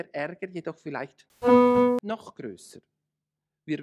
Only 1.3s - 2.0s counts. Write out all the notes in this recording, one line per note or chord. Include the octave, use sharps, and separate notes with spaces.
B3